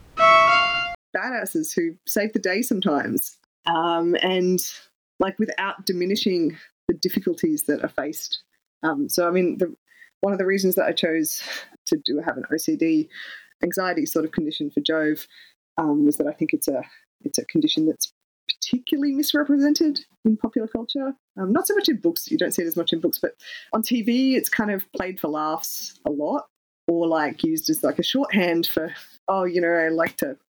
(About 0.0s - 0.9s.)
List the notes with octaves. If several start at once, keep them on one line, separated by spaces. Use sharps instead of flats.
E5 C#6
F5